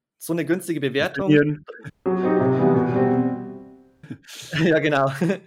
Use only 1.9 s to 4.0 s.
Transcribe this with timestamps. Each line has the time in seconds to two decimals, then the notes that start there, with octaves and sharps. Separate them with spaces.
2.06 F#3
2.23 C4 D#4 G4
2.40 C3
2.58 E3 G3 B3
2.75 B2
2.92 G3 C4